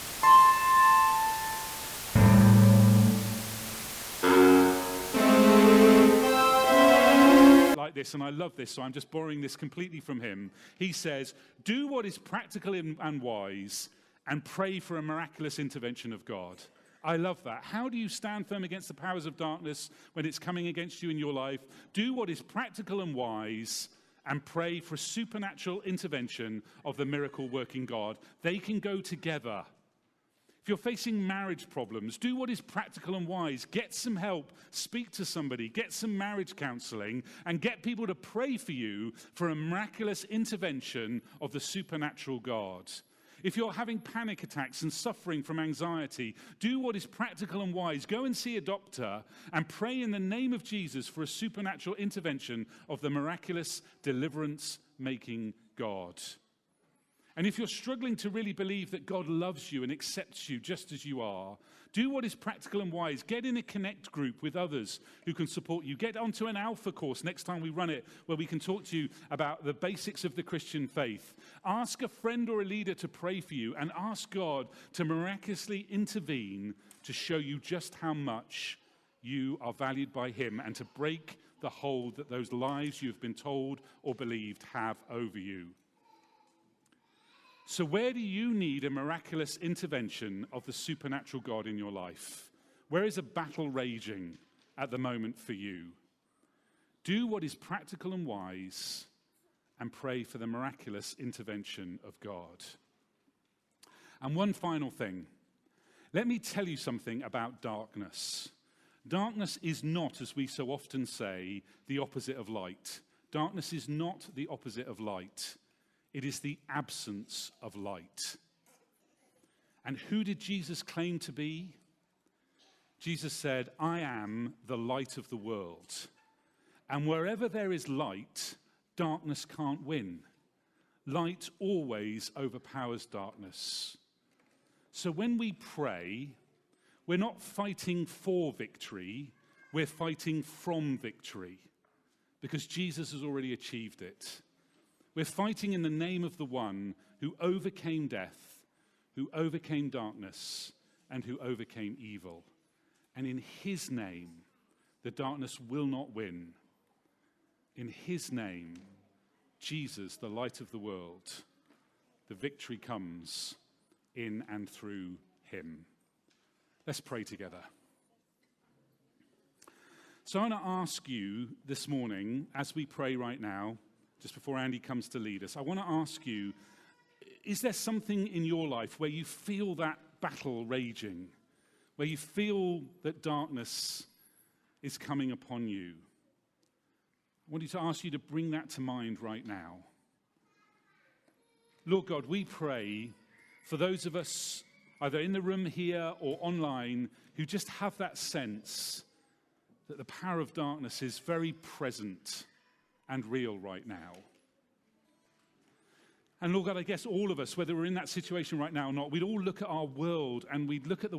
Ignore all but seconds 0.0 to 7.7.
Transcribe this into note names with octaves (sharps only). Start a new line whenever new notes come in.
A5 C6
A2 G3
F#2
G#3 A3 C4 A4
C5 G5 E6
B3 C#4 C5 E5
D4 F4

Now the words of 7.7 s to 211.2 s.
like this, and I love this, so I'm just borrowing this completely from him. He says, Do what is practical and wise, and pray for a miraculous intervention of God. I love that. How do you stand firm against the powers of darkness when it's coming against you in your life? Do what is practical and wise and pray for a supernatural intervention of the miracle working God. They can go together. If you're facing marriage problems, do what is practical and wise. Get some help, speak to somebody, get some marriage counseling, and get people to pray for you for a miraculous intervention of the supernatural God. If you're having panic attacks and suffering from anxiety, do what is practical and wise. Go and see a doctor and pray in the name of Jesus for a supernatural intervention of the miraculous deliverance making God. And if you're struggling to really believe that God loves you and accepts you just as you are, do what is practical and wise. Get in a connect group with others who can support you. Get onto an alpha course next time we run it where we can talk to you about the basics of the Christian faith. Ask a friend or a leader to pray for you and ask God to miraculously intervene to show you just how much you are valued by Him and to break the hold that those lies you've been told or believed have over you. So, where do you need a miraculous intervention of the supernatural God in your life? Where is a battle raging at the moment for you? Do what is practical and wise and pray for the miraculous intervention of God. And one final thing let me tell you something about darkness. Darkness is not, as we so often say, the opposite of light. Darkness is not the opposite of light. It is the absence of light. And who did Jesus claim to be? Jesus said, I am the light of the world. And wherever there is light, darkness can't win. Light always overpowers darkness. So when we pray, we're not fighting for victory, we're fighting from victory because Jesus has already achieved it. We're fighting in the name of the one who overcame death, who overcame darkness, and who overcame evil. And in his name, the darkness will not win. In his name, Jesus, the light of the world, the victory comes in and through him. Let's pray together. So I want to ask you this morning, as we pray right now, just before Andy comes to lead us, I want to ask you is there something in your life where you feel that battle raging, where you feel that darkness is coming upon you? I want you to ask you to bring that to mind right now. Lord God, we pray for those of us either in the room here or online who just have that sense that the power of darkness is very present and real right now. And Lord God, I guess all of us, whether we're in that situation right now or not, we'd all look at our world and we'd look at the